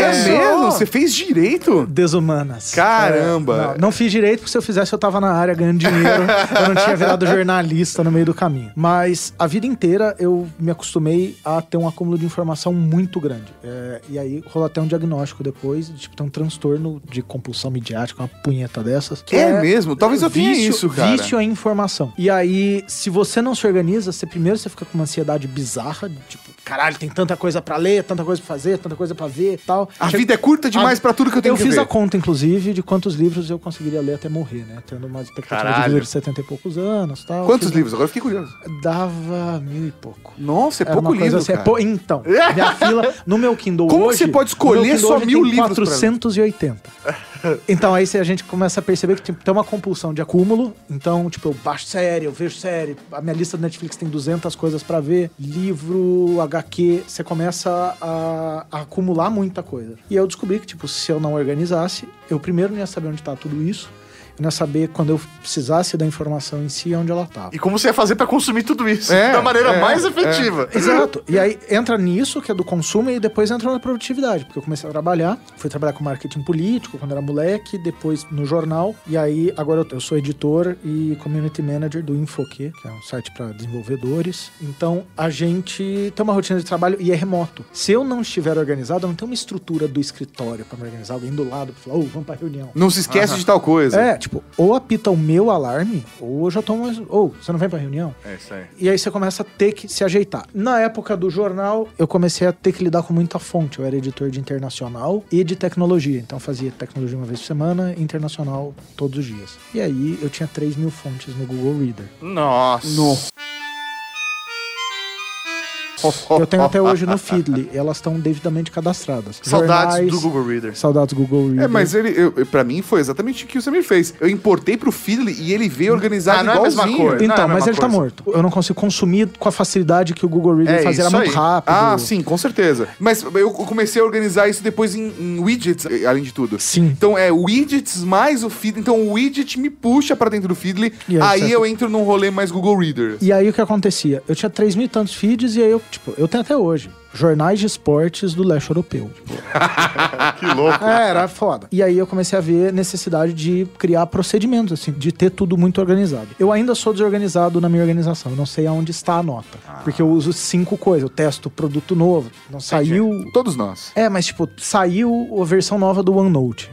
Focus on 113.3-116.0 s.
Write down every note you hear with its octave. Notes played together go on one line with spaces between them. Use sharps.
D4
A5
D#6
A#4
C6
G4
D#6
E4
D#4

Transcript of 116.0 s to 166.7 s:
Eu tenho até hoje no Feedly. Elas estão devidamente cadastradas. Saudades Jornais- do Google Reader. Saudades do Google Reader. É, mas ele, eu, pra mim foi exatamente o que você me fez. Eu importei pro Feedly e ele veio organizado Ah, não é mesma coisa. Não é Então, mas ele tá coisa. morto. Eu não consigo consumir com a facilidade que o Google Reader É fazia. Era muito aí. rápido. Ah, sim, com certeza. Mas eu comecei a organizar isso depois em, em widgets, além de tudo. Sim. Então é widgets mais o feed. Então o widget me puxa pra dentro do Feedly. Aí aí eu entro num rolê mais Google Reader. E aí o que acontecia? Eu tinha 3 mil e tantos feeds e aí eu, tipo, eu tenho até hoje. Jornais de esportes do leste europeu. Que louco. É, era foda. E aí eu comecei a ver necessidade de criar procedimentos, assim, de ter tudo muito organizado. Eu ainda sou desorganizado na minha organização. Não sei aonde está a nota. Porque eu uso cinco coisas. Eu testo produto novo. Não saiu. Todos nós. É, mas tipo, saiu a versão nova do OneNote.